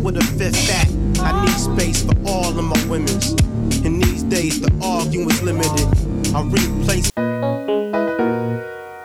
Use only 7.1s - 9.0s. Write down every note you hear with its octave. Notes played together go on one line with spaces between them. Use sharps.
A#2 B4 D#5
C#4
G#3
E4 B4 D#5
B4
A#2 F#4 A#4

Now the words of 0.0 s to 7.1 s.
with a fifth act. I need space for all of my women's. In these days, the arguing was limited. I replace